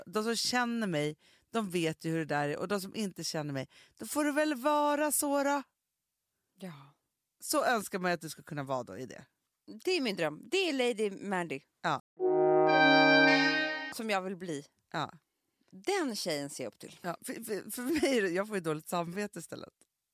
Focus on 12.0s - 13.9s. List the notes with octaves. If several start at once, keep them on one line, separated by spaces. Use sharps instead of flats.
D#3 F#4
C#4 G5
D#4